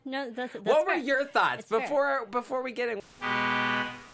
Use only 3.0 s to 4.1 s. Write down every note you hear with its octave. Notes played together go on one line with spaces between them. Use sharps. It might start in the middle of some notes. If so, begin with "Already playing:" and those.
B2 G#3 B3 G4